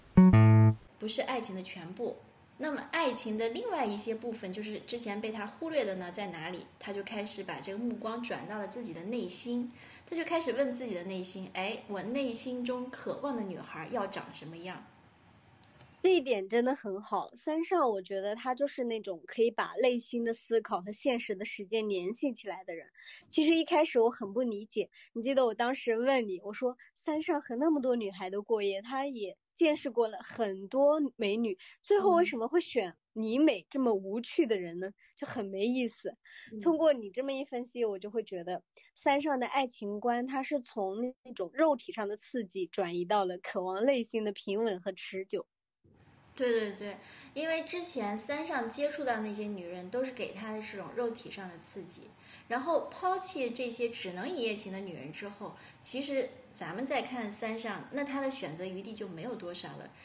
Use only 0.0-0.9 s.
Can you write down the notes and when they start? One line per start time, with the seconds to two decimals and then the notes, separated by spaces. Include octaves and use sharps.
0.17 F#3
0.33 A2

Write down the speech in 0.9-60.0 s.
不是爱情的全部，那么爱情的另外一些部分，就是之前被他忽略的呢，在哪里？他就开始把这个目光转到了自己的内心，他就开始问自己的内心：哎，我内心中渴望的女孩要长什么样？这一点真的很好。三少，我觉得他就是那种可以把内心的思考和现实的时间联系起来的人。其实一开始我很不理解，你记得我当时问你，我说三少和那么多女孩都过夜，他也。见识过了很多美女，最后为什么会选你美这么无趣的人呢？就很没意思。通过你这么一分析，我就会觉得三上的爱情观，它是从那种肉体上的刺激转移到了渴望内心的平稳和持久。对对对，因为之前三上接触到那些女人，都是给他的这种肉体上的刺激，然后抛弃这些只能一夜情的女人之后，其实咱们再看三上，那他的选择余地就没有多少了。